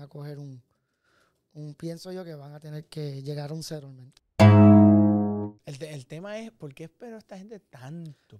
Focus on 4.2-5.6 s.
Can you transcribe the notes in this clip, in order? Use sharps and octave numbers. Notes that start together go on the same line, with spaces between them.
G#2 E4